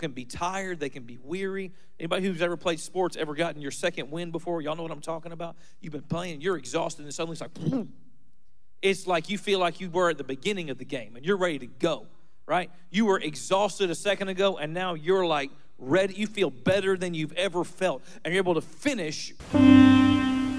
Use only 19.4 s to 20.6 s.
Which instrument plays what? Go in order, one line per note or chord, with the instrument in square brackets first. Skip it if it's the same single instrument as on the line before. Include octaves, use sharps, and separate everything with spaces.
[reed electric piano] G2 D4 [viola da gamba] C4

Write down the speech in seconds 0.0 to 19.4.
can be tired, they can be weary. Anybody who's ever played sports ever gotten your second win before? Y'all know what I'm talking about? You've been playing, you're exhausted, and suddenly it's like, it's like you feel like you were at the beginning of the game and you're ready to go, right? You were exhausted a second ago, and now you're like ready. You feel better than you've ever felt, and you're able to finish